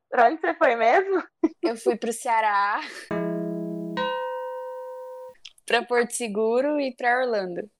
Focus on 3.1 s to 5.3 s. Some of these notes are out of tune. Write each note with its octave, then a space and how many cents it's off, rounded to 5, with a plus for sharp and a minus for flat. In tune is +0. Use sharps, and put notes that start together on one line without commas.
F3 +0 G#3 +0 E4 +0
C5 -40 A#5 +20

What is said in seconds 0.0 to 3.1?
Pra onde você foi mesmo? Eu fui pro Ceará,